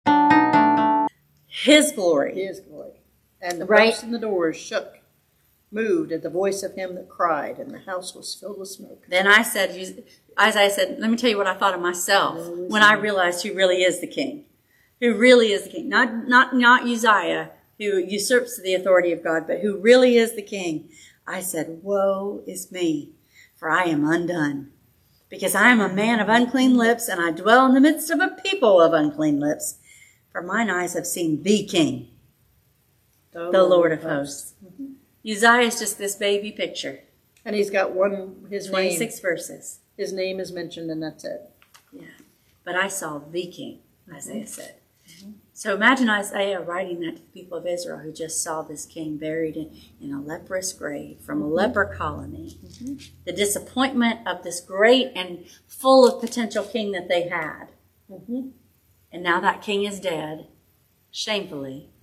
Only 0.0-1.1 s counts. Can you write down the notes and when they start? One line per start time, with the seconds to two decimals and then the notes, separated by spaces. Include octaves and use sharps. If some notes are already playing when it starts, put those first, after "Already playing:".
0.06 F#3 D4
0.30 B2 D#4
0.53 A3 D4
0.77 A3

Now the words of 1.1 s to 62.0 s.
his glory. His glory. And the Right. posts and the doors shook, moved at the voice of him that cried, and the house was filled with smoke. Then I said, Isaiah said, let me tell you what I thought of myself when I realized who really is the king. Who really is the king. Not, not, not Uzziah, who usurps the authority of God, but who really is the king. I said, woe is me, for I am undone. Because I am a man of unclean lips, and I dwell in the midst of a people of unclean lips. For mine eyes have seen the King, the Lord of hosts. Mm-hmm. Uzziah is just this baby picture. And he's got one, his name, 26 verses. his name is mentioned and that's it. Yeah. But I saw the king, Isaiah mm-hmm. said. So imagine Isaiah writing that to the people of Israel who just saw this king buried in, in a leprous grave from a mm-hmm. leper colony. Mm-hmm. The disappointment of this great and full of potential king that they had. Mhm. And now that king is dead, shamefully,